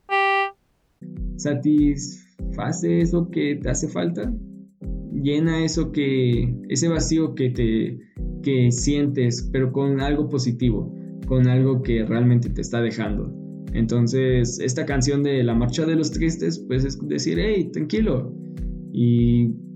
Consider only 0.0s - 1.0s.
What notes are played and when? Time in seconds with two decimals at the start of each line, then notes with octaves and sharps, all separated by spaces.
0.10 G4